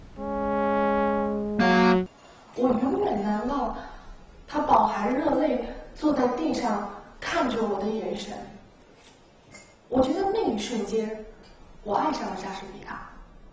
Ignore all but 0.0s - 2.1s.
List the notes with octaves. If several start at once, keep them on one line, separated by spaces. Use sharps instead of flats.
G#3 C#4
F#3 A#3 F5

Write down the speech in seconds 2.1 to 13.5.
我永远难忘他饱含热泪。坐在地上看着我的眼神，我觉得那一瞬间，我爱上了莎士比亚。